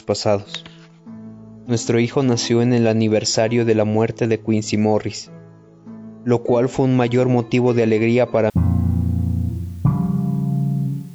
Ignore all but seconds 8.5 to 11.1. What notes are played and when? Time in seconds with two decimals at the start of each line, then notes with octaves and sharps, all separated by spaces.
8.55 F2 A#2 E3
9.85 C#3 F3 G3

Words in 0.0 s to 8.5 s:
pasados. Nuestro hijo nació en el aniversario de la muerte de Quincy Morris, lo cual fue un mayor motivo de alegría para